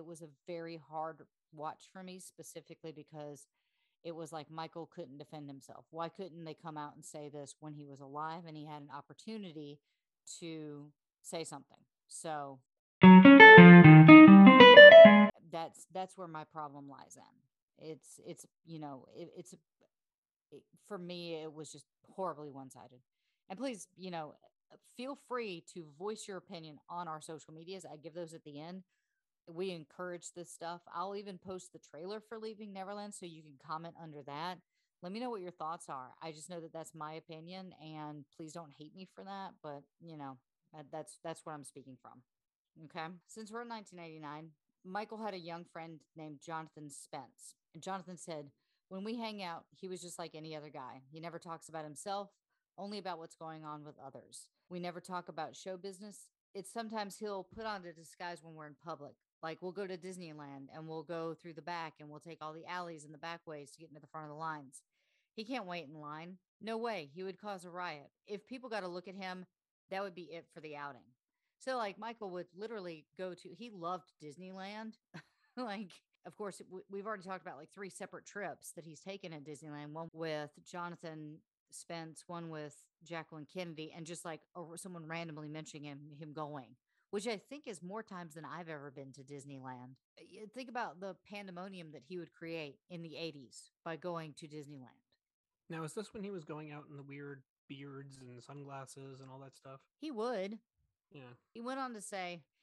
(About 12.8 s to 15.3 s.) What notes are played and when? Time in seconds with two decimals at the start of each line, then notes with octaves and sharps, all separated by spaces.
13.03 F#3
13.25 C#4
13.40 A4
13.58 F3
13.84 D#3
14.09 D#4
14.28 G3
14.47 C4
14.60 B4
14.77 D5
14.92 E5
15.05 G#3